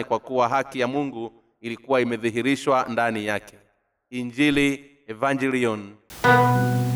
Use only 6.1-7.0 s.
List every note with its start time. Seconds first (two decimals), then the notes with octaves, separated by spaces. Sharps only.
6.24 B2 B3
6.54 G3 C4 F#4